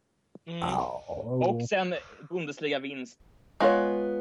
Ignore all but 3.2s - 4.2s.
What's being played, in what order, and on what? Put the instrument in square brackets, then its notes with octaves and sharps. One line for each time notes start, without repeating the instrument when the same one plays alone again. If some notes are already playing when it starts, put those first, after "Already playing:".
[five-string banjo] G#3 B3 F4 A#4 C#5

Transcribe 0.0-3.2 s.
Mm. Oh. Och sen Bundesliga-vinst